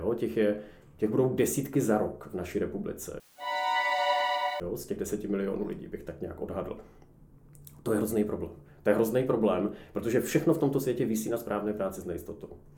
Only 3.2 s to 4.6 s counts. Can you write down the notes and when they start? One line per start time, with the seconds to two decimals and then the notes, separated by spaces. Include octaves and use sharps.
3.42 D5 F#5 A#5 B5